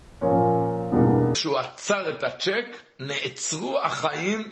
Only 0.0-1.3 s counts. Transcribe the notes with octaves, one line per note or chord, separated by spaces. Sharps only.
A#2 F3 A#3 C#4
E2 B2 G3 A#3 D4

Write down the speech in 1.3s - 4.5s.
שהוא עצר את הצ'ק, נעצרו החיים